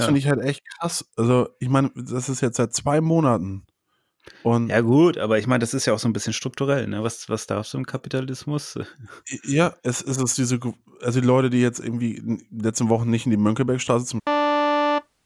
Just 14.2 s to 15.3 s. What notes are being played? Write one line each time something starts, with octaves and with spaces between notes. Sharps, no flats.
D4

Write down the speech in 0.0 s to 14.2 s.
finde ich halt echt krass. Also ich meine, das ist jetzt seit zwei Monaten. Und ja gut, aber ich meine, das ist ja auch so ein bisschen strukturell. Ne? Was, was darfst du im Kapitalismus? Ja, es, es ist diese, also die Leute, die jetzt irgendwie in den letzten Wochen nicht in die Mönckebergstraße zum